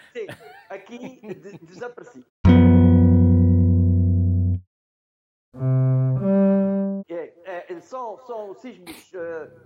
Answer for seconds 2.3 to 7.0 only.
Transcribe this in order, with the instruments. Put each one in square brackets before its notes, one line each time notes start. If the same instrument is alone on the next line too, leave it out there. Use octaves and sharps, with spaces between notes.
[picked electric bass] F#2 F3 B3
[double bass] C3
G3